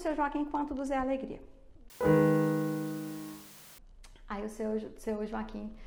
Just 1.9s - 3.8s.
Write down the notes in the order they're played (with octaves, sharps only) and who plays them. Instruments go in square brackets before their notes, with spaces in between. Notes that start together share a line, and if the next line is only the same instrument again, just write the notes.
[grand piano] D#3 G#3 B4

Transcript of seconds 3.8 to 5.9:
Aí o seu, seu Joaquim